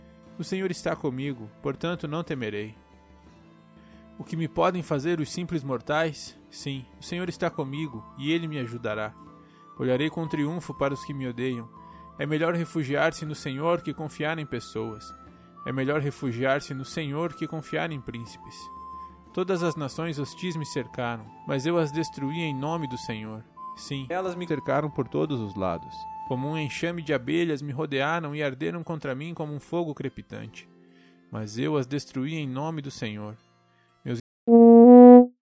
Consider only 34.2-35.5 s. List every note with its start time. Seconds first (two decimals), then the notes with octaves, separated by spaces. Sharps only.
34.48 A#3
34.85 B3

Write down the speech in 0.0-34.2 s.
O Senhor está comigo, portanto não temerei. O que me podem fazer os simples mortais? Sim, o Senhor está comigo e ele me ajudará. Olharei com triunfo para os que me odeiam. É melhor refugiar-se no Senhor que confiar em pessoas. É melhor refugiar-se no Senhor que confiar em príncipes. Todas as nações hostis me cercaram, mas eu as destruí em nome do Senhor. Sim, elas me cercaram por todos os lados. Como um enxame de abelhas me rodearam e arderam contra mim como um fogo crepitante. Mas eu as destruí em nome do Senhor. Meus